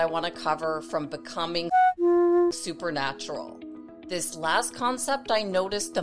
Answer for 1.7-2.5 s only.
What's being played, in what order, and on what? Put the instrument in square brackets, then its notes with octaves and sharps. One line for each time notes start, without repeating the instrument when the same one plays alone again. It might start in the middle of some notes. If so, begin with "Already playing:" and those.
[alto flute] F#5
F4